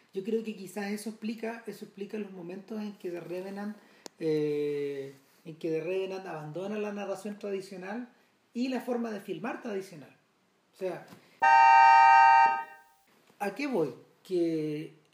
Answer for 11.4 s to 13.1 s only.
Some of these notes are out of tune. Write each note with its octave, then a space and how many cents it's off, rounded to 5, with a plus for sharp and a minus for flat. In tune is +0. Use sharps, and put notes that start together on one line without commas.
D#5 +5 G5 +0 A#5 -35